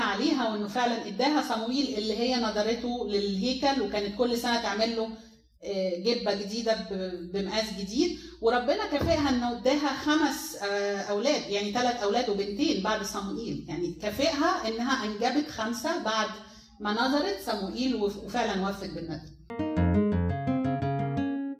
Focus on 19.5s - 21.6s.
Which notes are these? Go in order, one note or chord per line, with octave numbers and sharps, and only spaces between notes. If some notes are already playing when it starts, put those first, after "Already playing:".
Already playing: A#3
D#4
F2
G#3
F2
C#3
C4
C#3
C#3
A#3
C#4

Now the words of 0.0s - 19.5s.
عليها وإنه فعلا إداها صموئيل اللي هي نظرته للهيكل وكانت كل سنة تعمل له آه، جبة جديدة بمقاس جديد. وربنا كافئها إنه إداها خمس آه، أولاد يعني ثلاث أولاد وبنتين بعد صموئيل يعني كافئها إنها أنجبت خمسة بعد ما نظرت صموئيل وف- وفعلا وفت.